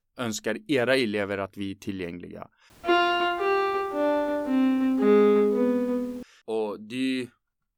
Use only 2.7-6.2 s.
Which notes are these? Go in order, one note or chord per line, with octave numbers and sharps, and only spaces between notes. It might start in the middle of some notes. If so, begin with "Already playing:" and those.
F4
G4
D4
C4
G#3
B3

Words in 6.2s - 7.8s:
Och det är,